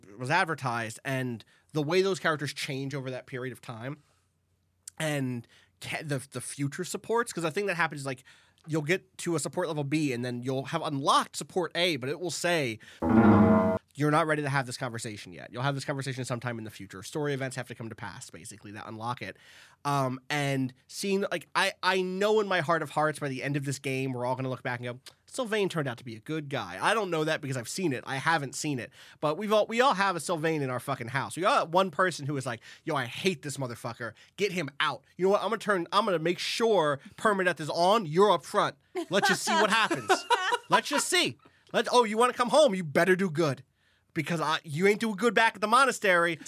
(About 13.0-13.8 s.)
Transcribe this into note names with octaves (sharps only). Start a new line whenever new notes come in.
E2
A2
A#2
G#2
F#2